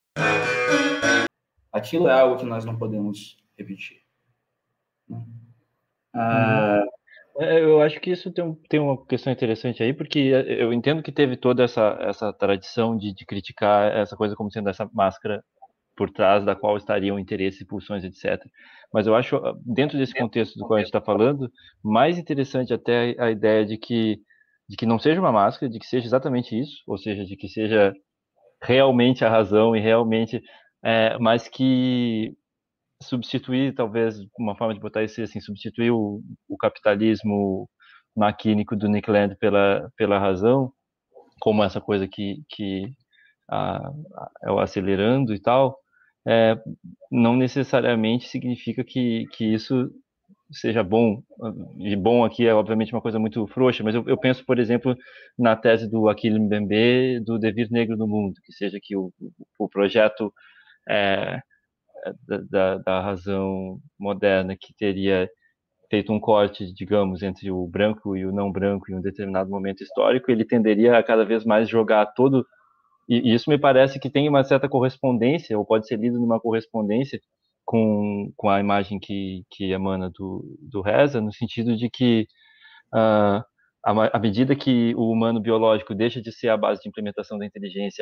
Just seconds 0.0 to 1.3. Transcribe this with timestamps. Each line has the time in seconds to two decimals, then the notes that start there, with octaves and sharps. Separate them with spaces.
0.16 D#2 G#2 A3
0.42 B2
0.68 C#4 D4 B4
1.02 A2 C#4 E4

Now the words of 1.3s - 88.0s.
aquilo é algo que nós não podemos repetir. Ah, é, eu acho que isso tem, um, tem uma questão interessante aí, porque eu entendo que teve toda essa, essa tradição de, de criticar essa coisa como sendo essa máscara por trás da qual estariam interesses, pulsões, etc. Mas eu acho, dentro desse contexto do qual a gente está falando, mais interessante até a ideia de que, de que não seja uma máscara, de que seja exatamente isso, ou seja, de que seja realmente a razão e realmente, é, mas que substituir, talvez, uma forma de botar isso assim, substituir o, o capitalismo maquínico do Nick Land pela, pela razão, como essa coisa que, que a, a, é o acelerando e tal, é, não necessariamente significa que, que isso seja bom. E bom aqui é, obviamente, uma coisa muito frouxa, mas eu, eu penso, por exemplo, na tese do Aquile Mbembe do Devir Negro no Mundo, que seja que o, o projeto é, da, da razão moderna que teria feito um corte, digamos, entre o branco e o não branco em um determinado momento histórico, ele tenderia a cada vez mais jogar todo. E isso me parece que tem uma certa correspondência, ou pode ser lido numa correspondência com, com a imagem que, que emana do, do Reza, no sentido de que uh, à medida que o humano biológico deixa de ser a base de implementação da inteligência,